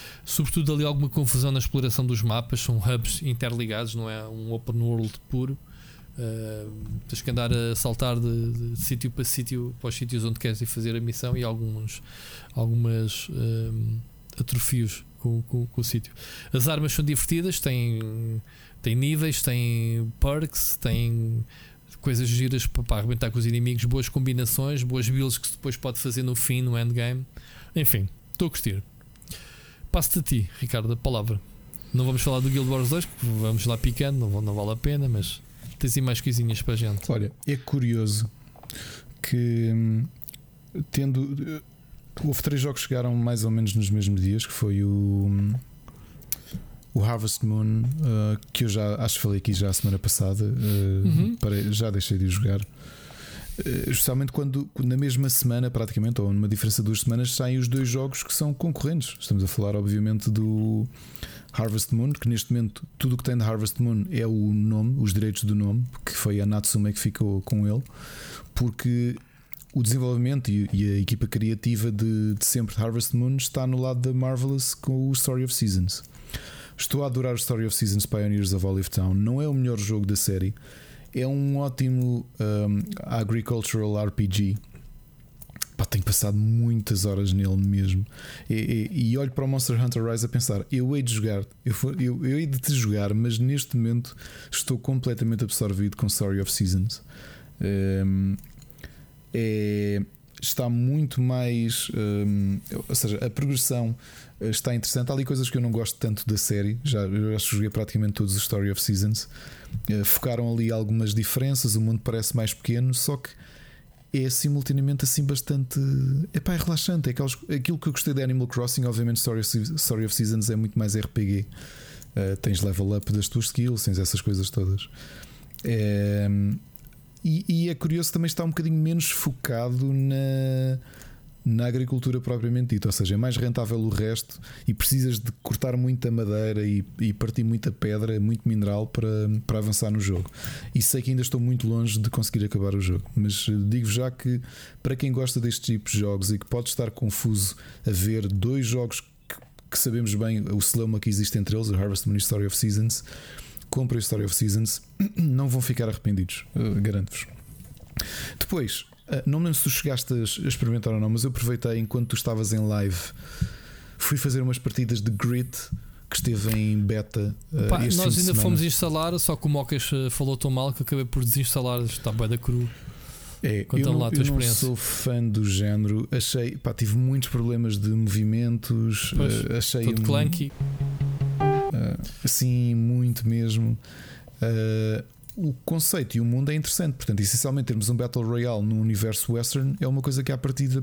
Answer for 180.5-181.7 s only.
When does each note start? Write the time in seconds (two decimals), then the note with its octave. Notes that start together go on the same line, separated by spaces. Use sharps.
180.60 C#3
180.80 C#3
181.00 C#3
181.21 C#3
181.40 D3 G4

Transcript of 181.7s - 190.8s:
Uh, assim, muito mesmo. Uh, o conceito e o mundo é interessante. Portanto, essencialmente, termos um Battle Royale no universo western é uma coisa que à partida